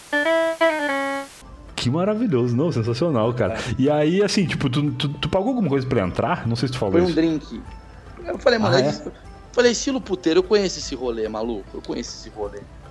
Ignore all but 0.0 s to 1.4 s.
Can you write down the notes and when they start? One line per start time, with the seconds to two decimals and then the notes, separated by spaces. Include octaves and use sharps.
0.13 D4
0.25 E4
0.61 E4
0.70 D#4
0.79 D4
0.88 C#4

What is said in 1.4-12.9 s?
Que maravilhoso, não, sensacional, cara. É. E aí, assim, tipo, tu, tu, tu pagou alguma coisa pra entrar? Não sei se tu falou Foi um isso. drink. Eu falei, mano, Ah, é é? isso- falei, estilo puteiro, eu conheço esse rolê, maluco. Eu conheço esse rolê.